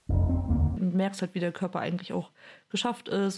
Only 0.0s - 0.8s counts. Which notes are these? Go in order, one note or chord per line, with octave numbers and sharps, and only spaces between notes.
F1 C4
C4
D#2 D3 A#3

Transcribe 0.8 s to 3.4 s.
merkt halt, wie der Körper eigentlich auch geschafft ist